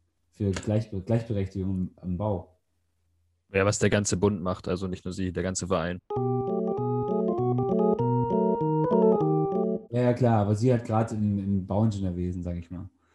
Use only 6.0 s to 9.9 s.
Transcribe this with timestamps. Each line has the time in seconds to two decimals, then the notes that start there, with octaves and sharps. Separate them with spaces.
6.10 G#4
6.16 B2 G4
6.47 F#3 A3
6.68 G4
6.78 B2 G#4
7.08 F#3 A3
7.28 F4
7.38 B2 F#4
7.58 G4
7.69 F#3 A3
7.79 G#4
7.99 B2 A#4
8.30 F#3 A3
8.61 D#3
8.84 B4
8.91 F#3 A3 A#4
9.02 A4
9.12 G#4
9.20 D#3 G4
9.52 F#3 A3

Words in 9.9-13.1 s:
Ja, ja klar, aber sie hat gerade im, im Bauingenieurwesen, sage ich mal.